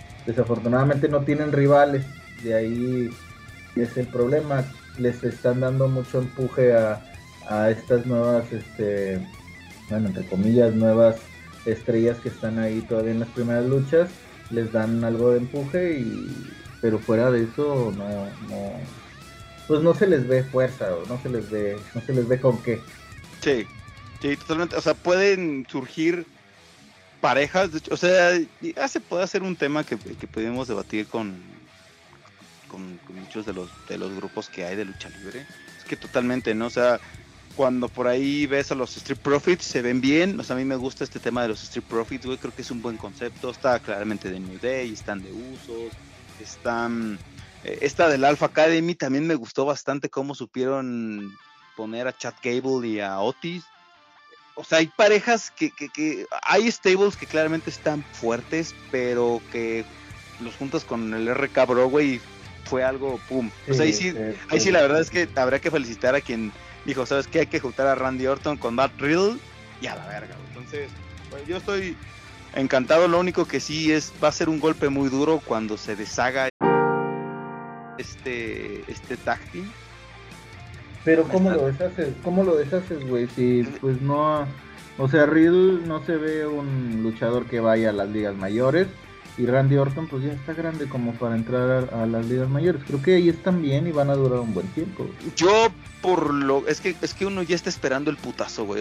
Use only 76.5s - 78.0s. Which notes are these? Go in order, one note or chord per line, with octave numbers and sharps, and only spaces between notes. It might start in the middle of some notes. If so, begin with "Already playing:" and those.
D3 F3 A#3 G4 A#4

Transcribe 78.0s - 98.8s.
este, este tag team. Pero ¿cómo lo deshaces? ¿Cómo lo deshaces, güey? Si pues no... O sea, Riddle no se ve un luchador que vaya a las ligas mayores. Y Randy Orton pues ya está grande como para entrar a, a las ligas mayores. Creo que ahí están bien y van a durar un buen tiempo. Yo por lo es que es que uno ya está esperando el putazo, güey.